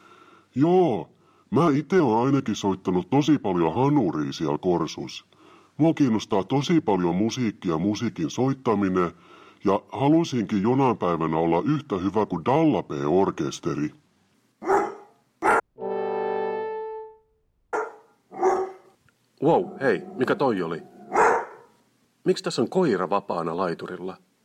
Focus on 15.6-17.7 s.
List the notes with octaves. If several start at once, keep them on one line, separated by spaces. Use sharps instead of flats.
B2 G3 A4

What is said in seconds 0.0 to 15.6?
Joo, mä itse oon ainakin soittanut tosi paljon hanuria siellä korsus. Mua kiinnostaa tosi paljon musiikkia ja musiikin soittaminen, ja halusinkin jonain päivänä olla yhtä hyvä kuin Dallape-orkesteri.